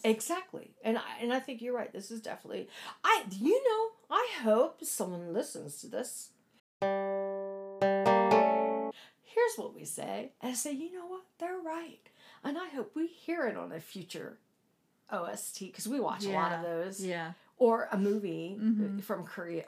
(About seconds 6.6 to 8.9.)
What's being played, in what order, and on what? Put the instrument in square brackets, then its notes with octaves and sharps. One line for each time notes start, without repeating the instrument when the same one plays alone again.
[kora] G3
G3
G3 A#3
A3 C#4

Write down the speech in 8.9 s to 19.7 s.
Here's what we say. And I say, you know what? They're right. And I hope we hear it on a future OST because we watch a lot of those. Yeah. Or a movie Mhm. from Korea.